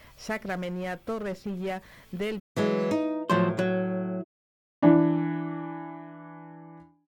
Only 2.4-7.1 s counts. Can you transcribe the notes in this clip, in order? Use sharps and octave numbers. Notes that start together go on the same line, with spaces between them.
E3 F#3 G#3
D#4
A2 F3 F#3 C5
F#3
E3 D4